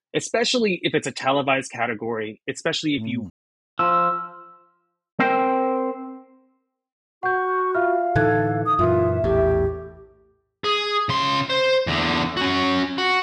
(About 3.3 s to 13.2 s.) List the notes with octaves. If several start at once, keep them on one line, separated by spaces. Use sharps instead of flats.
F3 E6
C4 A#4 C5 G5
F#4 F#5 C#6 G6
F4 E5 F5 F6
A2 D3 E3 D#4 A4 F#6 G#6
D#6
F#2 A#2 E3 F4 E5
A#1 E2 A2 G4
G#4
C#3 C6
C5
E2 D3
C#4 F#4
F#4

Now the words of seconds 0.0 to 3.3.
especially if it's a televised category, especially if you Mm.